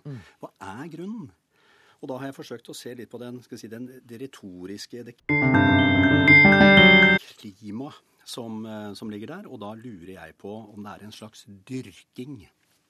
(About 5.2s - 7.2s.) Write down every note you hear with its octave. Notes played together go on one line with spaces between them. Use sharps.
D3 C7
C3
G2 G6
F#2
G7
F#2
G6
D3
D3 C7
G3
G6
G3
F#3 G7
G6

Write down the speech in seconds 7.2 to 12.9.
klimaet som, eh, som ligger der. Og da lurer jeg på om det er en slags dyrking